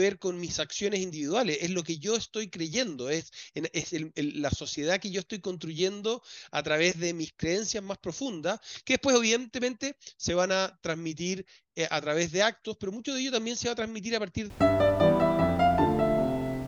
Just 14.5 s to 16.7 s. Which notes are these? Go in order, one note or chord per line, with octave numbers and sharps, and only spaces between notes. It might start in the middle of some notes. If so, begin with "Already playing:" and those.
G2 E5
D5
E3 G3 B3 D5
E5
F2 E5
F5
D3 F3 A3 A5
E5
C3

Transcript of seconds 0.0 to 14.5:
ver con mis acciones individuales, es lo que yo estoy creyendo, es, es la sociedad que yo estoy construyendo a través de mis creencias más profundas, que después evidentemente se van a transmitir eh, a través de actos, pero mucho de ello también se va a transmitir a partir